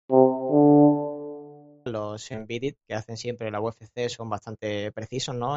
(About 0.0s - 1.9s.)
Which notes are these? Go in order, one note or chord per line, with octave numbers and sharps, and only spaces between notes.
C3
D3